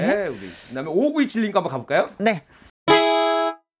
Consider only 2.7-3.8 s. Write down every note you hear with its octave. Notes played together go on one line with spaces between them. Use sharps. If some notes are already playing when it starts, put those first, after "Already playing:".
E4 G#4